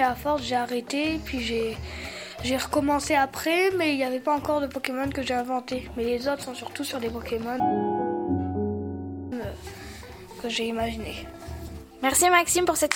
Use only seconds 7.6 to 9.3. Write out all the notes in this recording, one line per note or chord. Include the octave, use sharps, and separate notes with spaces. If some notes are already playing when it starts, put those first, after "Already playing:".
Already playing: A#2 D#4 F#5 G#5
G#3
B3
F#2
G#3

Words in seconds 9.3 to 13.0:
euh, que j'ai imaginés. Merci Maxime pour cette